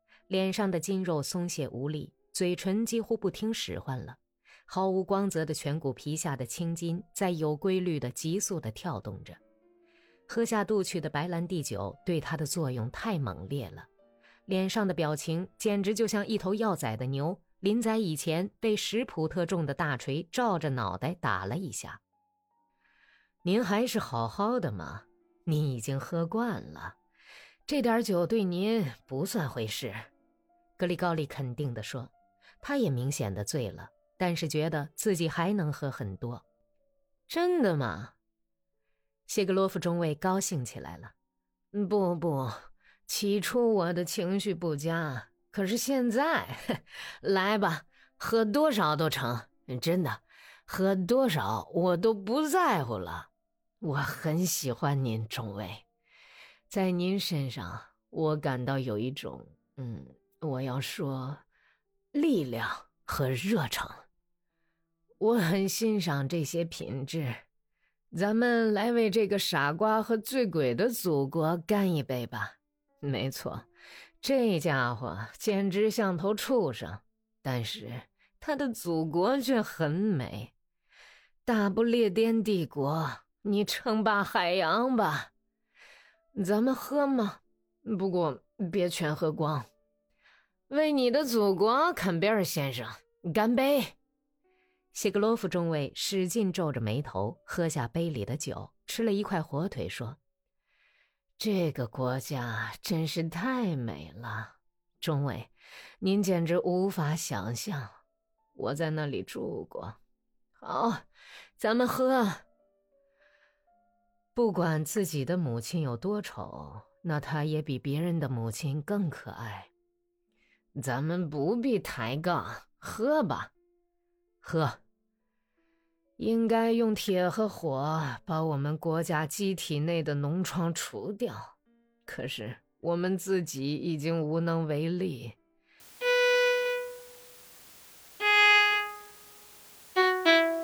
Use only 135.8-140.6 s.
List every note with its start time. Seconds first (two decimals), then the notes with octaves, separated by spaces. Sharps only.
136.02 B4
138.21 G#4
139.96 F#4
140.26 E4